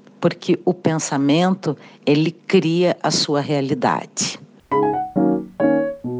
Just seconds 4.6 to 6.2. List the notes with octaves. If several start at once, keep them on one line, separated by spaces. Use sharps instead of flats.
C#3 G#3 D#4 B5
G#5
F#5
D#3 F#3 A#3 C#4
D#3 A#3 C#4 C#5
B2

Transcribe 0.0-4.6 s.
porque o pensamento ele cria a sua realidade.